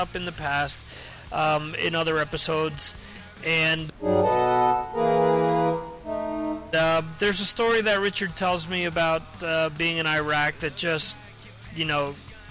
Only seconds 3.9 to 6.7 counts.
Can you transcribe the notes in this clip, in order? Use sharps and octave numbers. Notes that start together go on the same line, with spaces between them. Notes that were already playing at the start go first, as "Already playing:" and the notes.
G2 F#3 G3 D4 D#4 G#4
B2 A4 B4 D#5 F#5 A5
E3 A#3 G#4 A#4 B4 A#5
A3 D#4